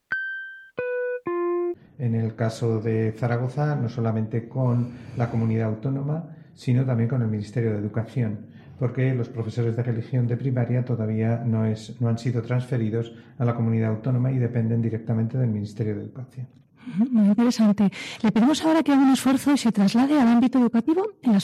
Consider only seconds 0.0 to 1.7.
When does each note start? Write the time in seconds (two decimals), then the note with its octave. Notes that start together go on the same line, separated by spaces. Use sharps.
0.12 G6
0.79 B4
1.27 F4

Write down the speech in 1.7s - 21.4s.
En el caso de Zaragoza, no solamente con la comunidad autónoma, sino también con el Ministerio de Educación, porque los profesores de religión de primaria todavía no, es, no han sido transferidos a la comunidad autónoma y dependen directamente del Ministerio de Educación. Muy interesante. Le pedimos ahora que haga un esfuerzo y se traslade al ámbito educativo en las